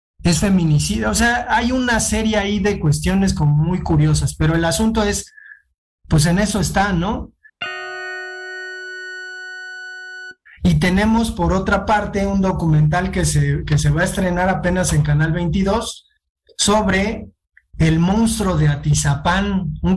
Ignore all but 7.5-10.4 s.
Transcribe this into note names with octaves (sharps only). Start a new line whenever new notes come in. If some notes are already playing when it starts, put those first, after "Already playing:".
F#4 D#5 F5 F#6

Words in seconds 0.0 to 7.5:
es feminicidio. O sea, hay una serie ahí de cuestiones muy curiosas, pero el asunto es, pues en eso está, ¿no?